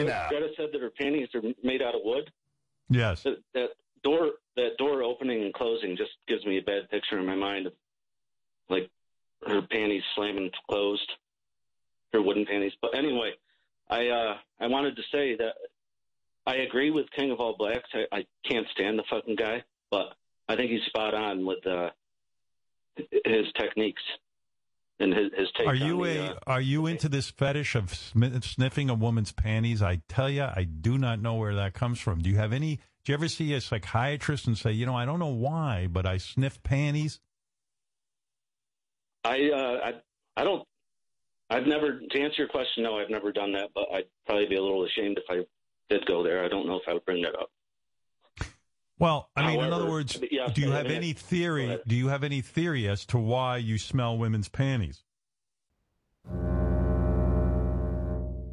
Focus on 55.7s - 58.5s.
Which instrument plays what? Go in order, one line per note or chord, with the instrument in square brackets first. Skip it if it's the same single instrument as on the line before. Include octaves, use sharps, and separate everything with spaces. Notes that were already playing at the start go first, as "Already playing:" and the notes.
[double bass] B1 F2